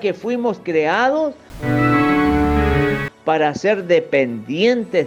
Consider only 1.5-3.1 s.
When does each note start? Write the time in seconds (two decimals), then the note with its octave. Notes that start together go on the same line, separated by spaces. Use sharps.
1.62 B2 D3
1.78 E4
1.94 C#4
2.09 F#3
2.25 D2
2.40 D2
2.56 G#3
2.71 C#3